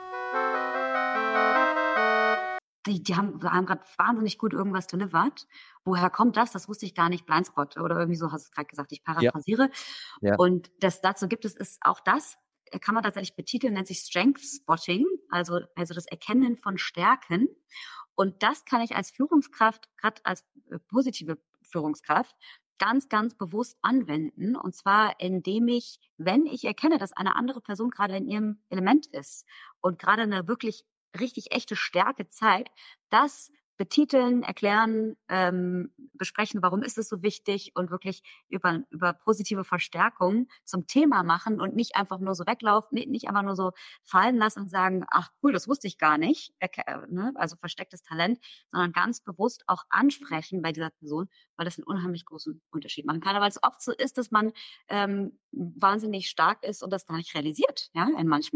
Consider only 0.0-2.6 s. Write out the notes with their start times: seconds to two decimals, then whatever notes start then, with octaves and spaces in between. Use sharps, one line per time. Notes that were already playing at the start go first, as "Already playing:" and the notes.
Already playing: F#4
0.12 B4
0.33 C4 A4 C5
0.53 B4 D#5
0.73 C4 C5 E5
0.94 D#5 F#5
1.14 A3 E5 G5
1.35 D#5 F#5
1.55 D#4 C5 E5
1.75 C5 E5
1.96 A3 D#5 F#5
2.36 F#4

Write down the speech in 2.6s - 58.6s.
die, die haben, haben gerade wahnsinnig gut irgendwas delivered. Woher kommt das? Das wusste ich gar nicht. Blindspot oder irgendwie so hast du es gerade gesagt. Ich paraphrasiere. Ja. Ja. Und das dazu gibt es ist auch das kann man tatsächlich betiteln, nennt sich Strength Spotting, also also das Erkennen von Stärken. Und das kann ich als Führungskraft, gerade als äh, positive Führungskraft, ganz, ganz bewusst anwenden. Und zwar, indem ich, wenn ich erkenne, dass eine andere Person gerade in ihrem Element ist und gerade eine wirklich richtig echte Stärke zeigt, das betiteln, erklären, ähm, besprechen, warum ist es so wichtig und wirklich über, über positive Verstärkung zum Thema machen und nicht einfach nur so weglaufen, nicht, einfach nur so fallen lassen und sagen, ach cool, das wusste ich gar nicht, äh, ne? also verstecktes Talent, sondern ganz bewusst auch ansprechen bei dieser Person, weil das einen unheimlich großen Unterschied machen kann. Aber es oft so ist, dass man ähm, wahnsinnig stark ist und das gar nicht realisiert, ja, in manchen